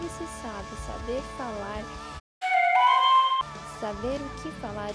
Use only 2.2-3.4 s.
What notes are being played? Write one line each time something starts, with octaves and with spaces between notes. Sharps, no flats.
F#5
F5
F#5
B5
C6